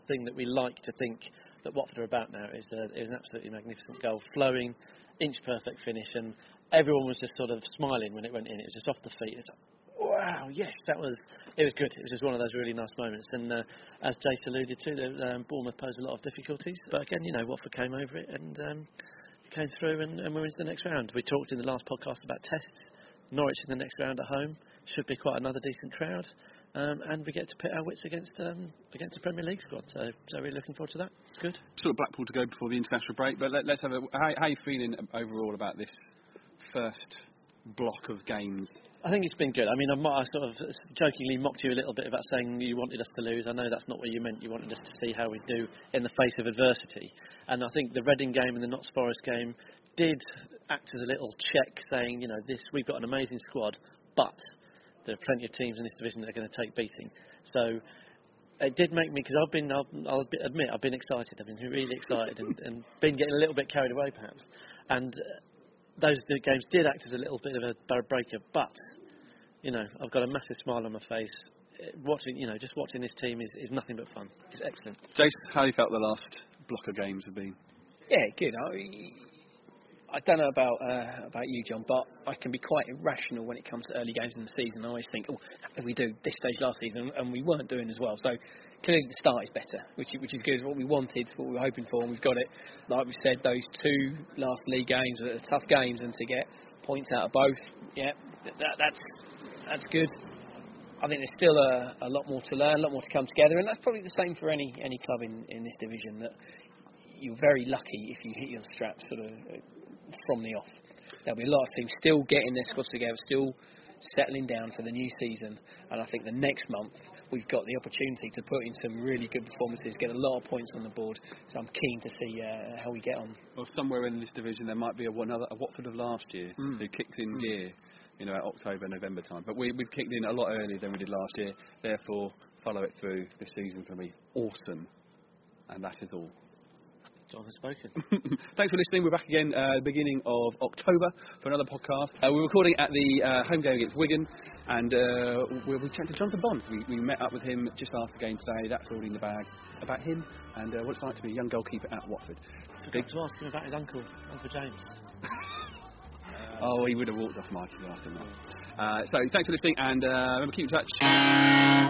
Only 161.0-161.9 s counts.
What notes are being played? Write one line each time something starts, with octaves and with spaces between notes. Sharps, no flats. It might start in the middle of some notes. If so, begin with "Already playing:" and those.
C#3 D#4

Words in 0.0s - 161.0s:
thing that we like to think that Watford are about now. Is a, it was an absolutely magnificent goal, flowing, inch perfect finish, and everyone was just sort of smiling when it went in. It was just off the feet. It's like, Wow! Yes, that was it. Was good. It was just one of those really nice moments. And uh, as Jace alluded to, the, um, Bournemouth posed a lot of difficulties, but again, you know, Watford came over it and um, came through and, and we're into the next round. We talked in the last podcast about tests. Norwich in the next round at home should be quite another decent crowd, um, and we get to pit our wits against um, against the Premier League squad. So, so we're looking forward to that. It's good. Still at Blackpool to go before the international break, but let, us have a. How, how are you feeling overall about this first block of games? I think it's been good. I mean, I, might, I sort of jokingly mocked you a little bit about saying you wanted us to lose. I know that's not what you meant. You wanted us to see how we do in the face of adversity. And I think the Reading game and the Notts Forest game did act as a little check, saying, you know, this we've got an amazing squad, but there are plenty of teams in this division that are going to take beating. So it did make me because I've been I'll, I'll admit I've been excited I've been really excited and, and been getting a little bit carried away perhaps and those games did act as a little bit of a bar- breaker but you know I've got a massive smile on my face Uh, watching you know just watching this team is, is nothing but fun it's excellent Jason, how you felt the last block of games have been? Yeah, good. I, I don't know about uh, about you, John, but I can be quite irrational when it comes to early games in the season. I always think, oh, if we do this stage last season, and we weren't doing as well. So clearly the start is better, which which is good. It's what we wanted, what we were hoping for, and we've got it. Like we said, those two last league games are tough games, and to get points out of both, yeah, that, that's that's good. I think there's still a, a lot more to learn, a lot more to come together, and that's probably the same for any any club in, in this division. That you're very lucky if you hit your straps sort of uh, from the off. There'll be a lot of teams still getting their squads together, still settling down for the new season. And I think the next month we've got the opportunity to put in some really good performances, get a lot of points on the board. So I'm keen to see uh, how we get on. Well, somewhere in this division there might be a, one other, a Watford of last year Mm. who kicked in gear, you know, at October, November time. But we we kicked in a lot earlier than we did last year. Therefore, follow it through this season for me. Awesome, and that is all. John has spoken Thanks for listening. We're back again uh, the beginning of October for another podcast. Uh, we're recording at the uh, home game against Wigan, and uh, we'll be chatting to Jonathan Bond. We, we met up with him just after the game today. That's all in the bag about him and uh, what it's like to be a young goalkeeper at Watford. Big to ask him about his uncle Uncle James Oh, he would have walked off Mike if you that. Uh, so thanks for listening, and uh, remember keep in touch.